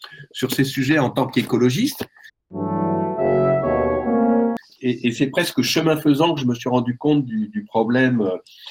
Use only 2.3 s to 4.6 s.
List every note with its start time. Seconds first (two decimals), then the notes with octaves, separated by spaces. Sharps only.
2.54 G2 E3 F#3 A3
3.18 F#1 C#3 F#4 E5
3.63 D#2 B2 C#5
4.06 A3 A#3 C4 C#4